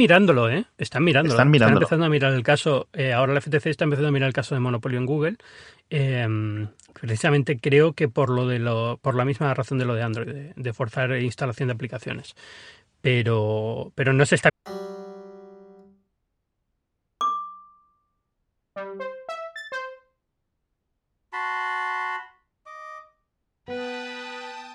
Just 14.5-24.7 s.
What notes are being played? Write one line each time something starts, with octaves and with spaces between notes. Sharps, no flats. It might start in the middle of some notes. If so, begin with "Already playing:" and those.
F#3 G3
D6
G3
C5
E5
A6
C5
F#4 A5 B5 C6
D#5 D6
B3 B4 G5 A5 D#6